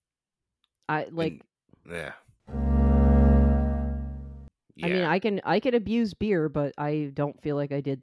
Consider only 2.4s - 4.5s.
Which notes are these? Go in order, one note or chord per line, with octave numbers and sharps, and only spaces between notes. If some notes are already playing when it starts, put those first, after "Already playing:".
C#2 A#3